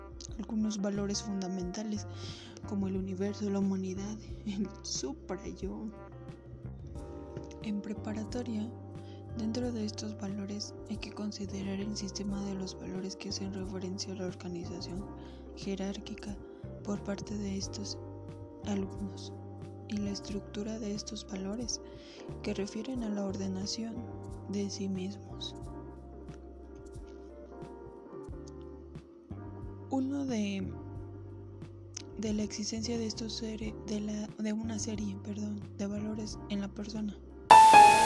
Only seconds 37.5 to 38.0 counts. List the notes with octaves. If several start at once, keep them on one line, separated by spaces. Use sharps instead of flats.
A5
G#5